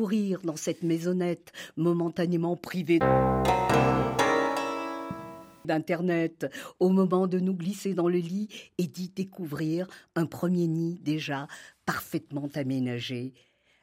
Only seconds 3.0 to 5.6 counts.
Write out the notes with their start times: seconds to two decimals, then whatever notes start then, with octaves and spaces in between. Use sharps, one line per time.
3.01 C2 C4
3.45 F3 F#3
3.69 C2 D3 G3 A#3 E4
4.19 D#3 G#3 C#4 E4 A#4 D5
4.57 E4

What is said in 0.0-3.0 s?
rire dans cette maisonnette, momentanément privée